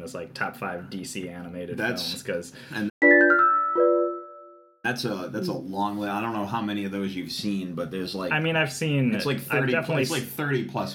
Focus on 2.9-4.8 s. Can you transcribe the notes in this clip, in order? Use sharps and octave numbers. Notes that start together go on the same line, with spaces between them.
D4 F4 B4 D5 B6
A6
G6
F6
E6
F4 B4 D5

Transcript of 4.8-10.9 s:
that's a that's a long list. I don't know how many of those you've seen, but there's like I mean I've seen it's like I've thirty. definitely it's like thirty plus